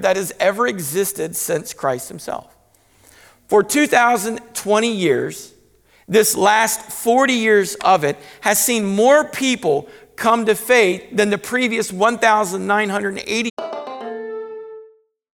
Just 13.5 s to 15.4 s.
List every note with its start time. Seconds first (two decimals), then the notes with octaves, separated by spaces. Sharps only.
13.58 E4
13.73 D4
13.87 C4
13.99 A#3 A4